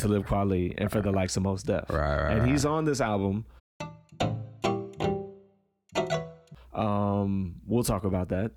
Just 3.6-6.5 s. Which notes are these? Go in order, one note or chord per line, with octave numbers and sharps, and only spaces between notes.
D4
A1 G#2 C#3 E4 C5 G5
A#2 G3 E4 G4 C6 C#6
D2 G#2 G3
D4 D#4 F4 F#4 C5 E5
B4 C#5 E5 F#5